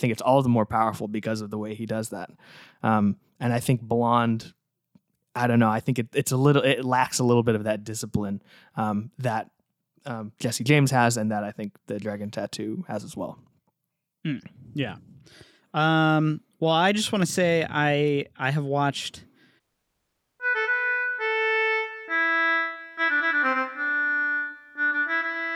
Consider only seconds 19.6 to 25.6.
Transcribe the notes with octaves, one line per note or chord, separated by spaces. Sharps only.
B4
A4
B4
A4
E4
E4
D4
E4
D4
C4
C4
D4
D4
D4
E4
E4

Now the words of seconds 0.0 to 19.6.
think it's all the more powerful because of the way he does that. Um, and i think blonde i don't know i think it, it's a little it lacks a little bit of that discipline um, that um, jesse james has and that i think the dragon tattoo has as well. Yeah. Um, well, I just want to say I I have watched